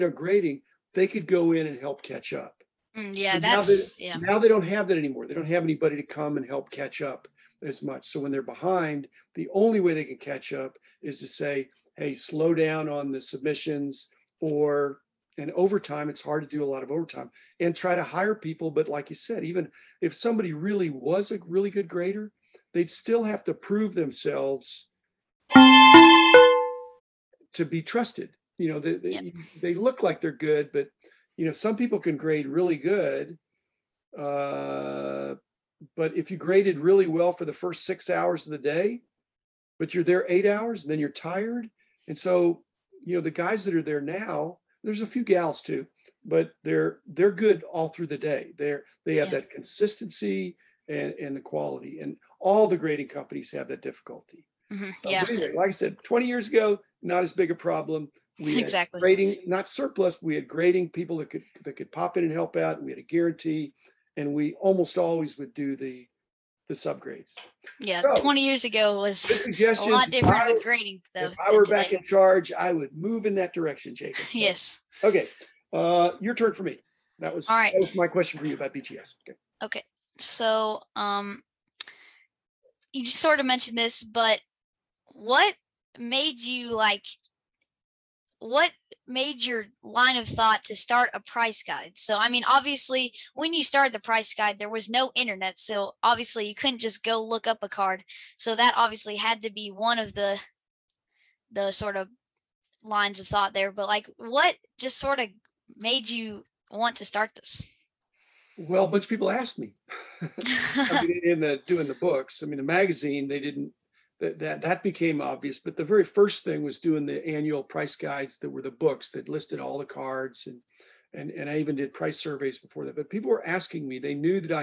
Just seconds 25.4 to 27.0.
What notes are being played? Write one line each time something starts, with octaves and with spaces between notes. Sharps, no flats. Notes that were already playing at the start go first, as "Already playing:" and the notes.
C4 A5 C6
E4
B4